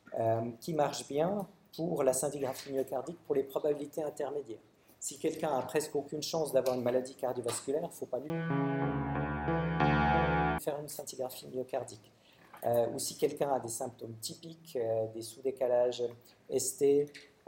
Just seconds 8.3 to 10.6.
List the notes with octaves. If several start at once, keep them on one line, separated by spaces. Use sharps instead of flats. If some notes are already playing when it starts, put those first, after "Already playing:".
Already playing: E3
C#3
D2
D2
E3
D2
E3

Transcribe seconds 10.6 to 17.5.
faire une scintigraphie myocardique. Euh, ou si quelqu'un a des symptômes typiques, euh, des sous-décalages ST,